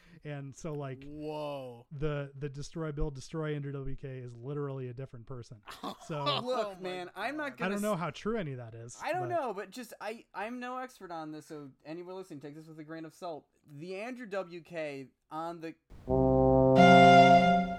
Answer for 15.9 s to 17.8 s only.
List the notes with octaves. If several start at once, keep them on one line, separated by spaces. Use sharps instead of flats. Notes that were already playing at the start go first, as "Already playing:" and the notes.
B1 C3
F#3 F5